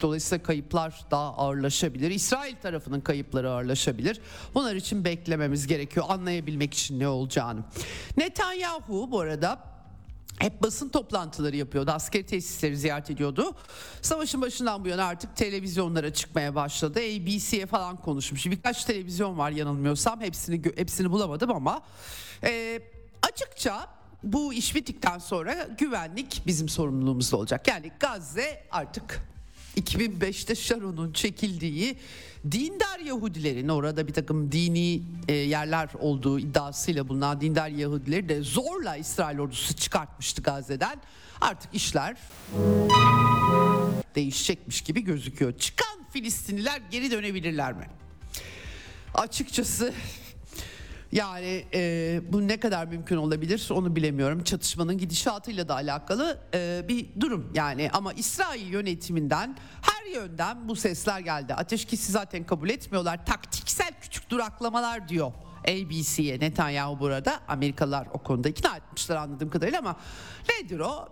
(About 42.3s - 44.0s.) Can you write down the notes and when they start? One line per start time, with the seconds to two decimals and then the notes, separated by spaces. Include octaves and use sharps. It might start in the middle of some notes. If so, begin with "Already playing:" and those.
42.51 G2 E3 G#3
42.90 G1 A#2 B5 D#6
43.41 C3 F3 G#3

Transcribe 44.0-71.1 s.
değişecekmiş gibi gözüküyor. Çıkan Filistinliler geri dönebilirler mi? Açıkçası yani e, bu ne kadar mümkün olabilir onu bilemiyorum. Çatışmanın gidişatıyla da alakalı e, bir durum yani ama İsrail yönetiminden her yönden bu sesler geldi. Ateşkesi zaten kabul etmiyorlar. Taktiksel küçük duraklamalar diyor. ABC'ye Netanyahu burada Amerikalılar o konuda ikna etmişler anladığım kadarıyla ama nedir o?